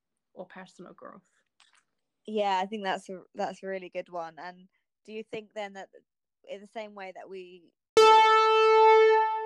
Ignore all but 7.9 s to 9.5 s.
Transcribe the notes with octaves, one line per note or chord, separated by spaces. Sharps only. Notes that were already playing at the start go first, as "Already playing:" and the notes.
A4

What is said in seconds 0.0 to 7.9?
or personal growth. Yeah i think that's a that's a really good one. And do you think then that in the same way that we